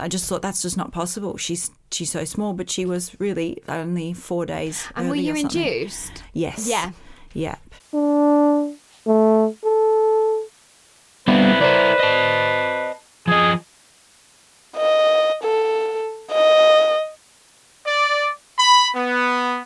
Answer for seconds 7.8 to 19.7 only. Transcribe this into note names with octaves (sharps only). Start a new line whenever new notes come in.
D4
A3
A4
G3 B3 C4 E4 B4
E4 A#4 C5 D5
D#5 A5
F3 G#4 D#5
D#5
A4
D#5
D5
B5
B3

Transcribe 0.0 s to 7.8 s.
I just thought that's just not possible. She's she's so small, but she was really only four days. and were you induced? Yes. Yeah. Yeah.